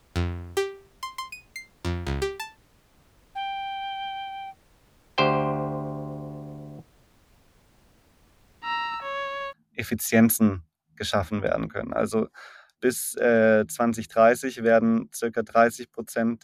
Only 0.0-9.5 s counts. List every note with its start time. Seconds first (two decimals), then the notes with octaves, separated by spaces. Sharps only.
0.16 F2
0.57 G4
1.03 C6
1.18 C6
1.32 D#7
1.56 C7
1.85 F2
2.07 C#2
2.22 G4
2.40 A5
3.35 G5
5.18 D2 G4 C5 G5
8.64 A#5 E6
9.02 C#5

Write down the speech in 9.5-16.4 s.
Effizienzen geschaffen werden können. Also bis äh, 2030 werden circa 30 Prozent